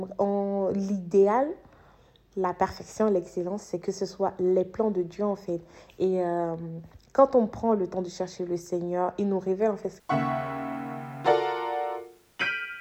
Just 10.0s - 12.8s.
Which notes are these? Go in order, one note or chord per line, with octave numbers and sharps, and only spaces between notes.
D#2 C#3 E5 F#5 C#6
F4 F#4 A4 A#4 D5 F#5
F6 G6 B6 D7 D#7 F#7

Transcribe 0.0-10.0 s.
en l'idéal, la perfection, l'excellence, c'est que ce soit les plans de Dieu en fait. Et euh, quand on prend le temps de chercher le Seigneur, il nous révèle en fait ce